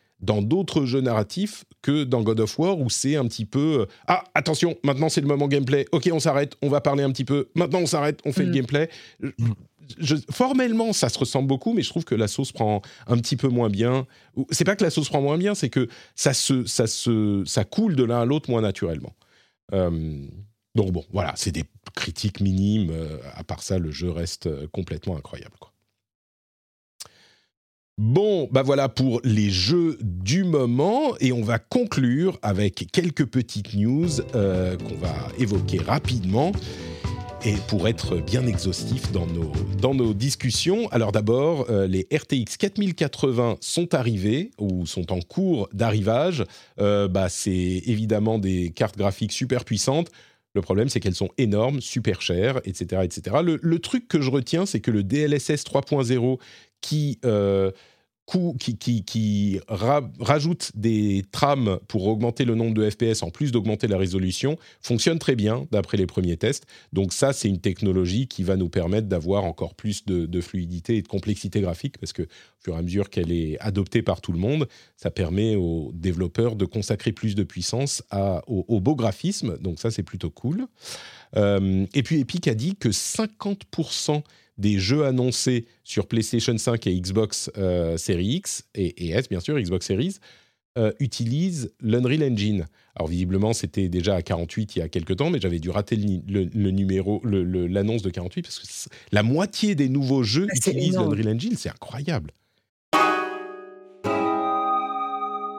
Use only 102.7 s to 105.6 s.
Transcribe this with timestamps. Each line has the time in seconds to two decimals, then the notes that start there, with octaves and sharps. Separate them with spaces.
102.93 G3 D#4 F#4 G#4 D#5
104.04 G#3 C#4 E4 G5 D#6